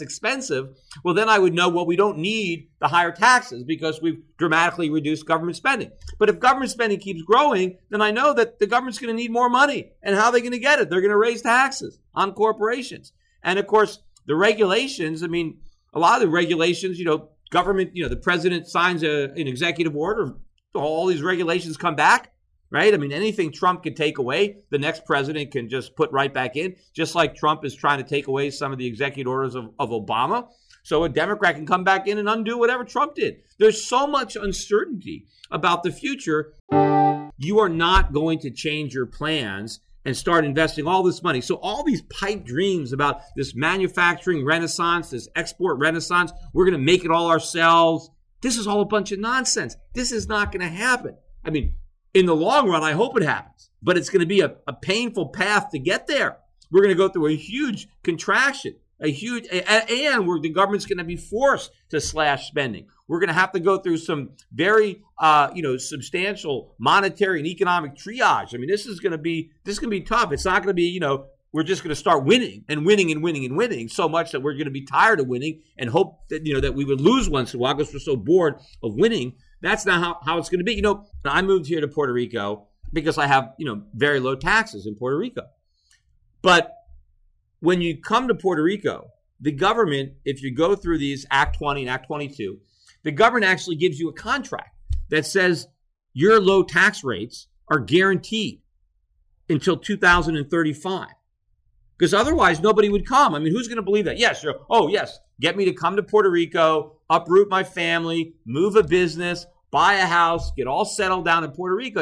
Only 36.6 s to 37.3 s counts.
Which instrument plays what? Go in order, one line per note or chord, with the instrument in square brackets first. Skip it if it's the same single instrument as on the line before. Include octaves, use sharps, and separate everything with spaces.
[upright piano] D3 [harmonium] G4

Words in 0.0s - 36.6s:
expensive, well, then I would know, well, we don't need the higher taxes because we've dramatically reduced government spending. But if government spending keeps growing, then I know that the government's going to need more money. And how are they going to get it? They're going to raise taxes on corporations. And of course, the regulations, I mean, a lot of the regulations, you know, government, you know, the president signs a, an executive order, all these regulations come back, right? I mean, anything Trump can take away, the next president can just put right back in, just like Trump is trying to take away some of the executive orders of, of Obama. So a Democrat can come back in and undo whatever Trump did. There's so much uncertainty about the future.